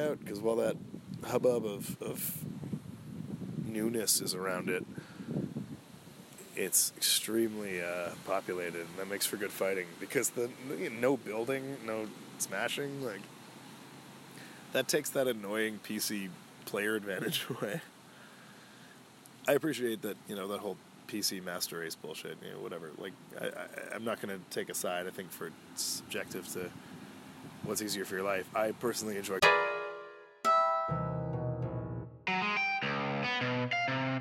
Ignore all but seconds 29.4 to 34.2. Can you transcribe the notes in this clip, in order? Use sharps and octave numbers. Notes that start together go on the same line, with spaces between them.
F4 G#4 A#4 B4 D5 E5
E5 G5 B5
D#2 C3 E3
B2
A#1
F#3
G#3
G5
C#2
B3
B2
F5
C3